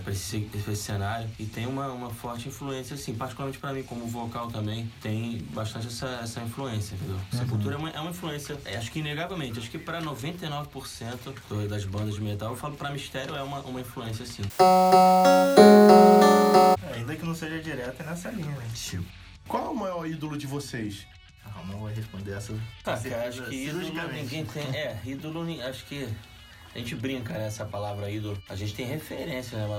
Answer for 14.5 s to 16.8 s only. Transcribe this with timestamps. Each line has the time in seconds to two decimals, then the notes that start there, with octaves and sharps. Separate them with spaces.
14.60 F#3
14.92 F#3
15.25 C#4
15.57 G#3 F#4
15.89 F#3
16.22 D4
16.54 F#3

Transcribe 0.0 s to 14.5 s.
Pra esse, pra esse cenário. E tem uma, uma forte influência, assim, particularmente pra mim, como vocal também, tem bastante essa, essa influência, entendeu? Sepultura é uma, é uma influência, é, acho que inegavelmente, acho que pra 99% do- das bandas de metal, eu falo pra Mistério, é uma, uma influência, assim.